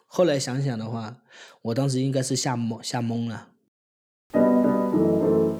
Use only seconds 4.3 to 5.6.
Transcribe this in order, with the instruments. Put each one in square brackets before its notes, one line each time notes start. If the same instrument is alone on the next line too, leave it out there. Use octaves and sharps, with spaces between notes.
[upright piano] B2 G3 B3 D#5
D#5
B2 G3 B3
F#2 E3 A3
F#2 E3 A3 C5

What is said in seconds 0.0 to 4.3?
后来想想的话，我当时应该是吓懵吓懵了。